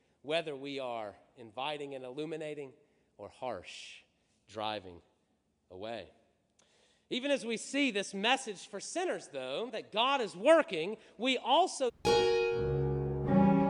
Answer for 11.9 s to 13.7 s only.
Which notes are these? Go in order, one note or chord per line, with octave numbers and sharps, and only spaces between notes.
F#4 A#4 G#5
C#2
E3 G3 C#4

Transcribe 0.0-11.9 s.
whether we are inviting and illuminating or harsh, driving away. Even as we see this message for sinners, though, that God is working, we also